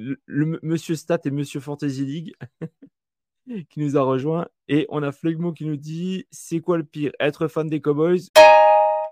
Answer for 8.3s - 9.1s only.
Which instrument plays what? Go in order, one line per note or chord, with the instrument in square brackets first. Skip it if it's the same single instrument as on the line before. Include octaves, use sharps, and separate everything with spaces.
[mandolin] D#5 G#5 A#5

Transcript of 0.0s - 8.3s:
le, Monsieur Stat et Monsieur Fantasy League. qui nous a rejoint. Et on a Flegmo qui nous dit c'est quoi le pire Être fan des Cowboys